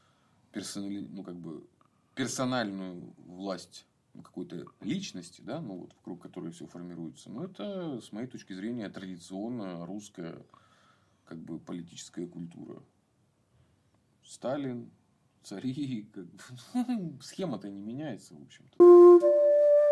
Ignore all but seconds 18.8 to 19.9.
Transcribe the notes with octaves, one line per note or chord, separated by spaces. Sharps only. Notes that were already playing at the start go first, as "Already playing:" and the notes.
Already playing: F4
D5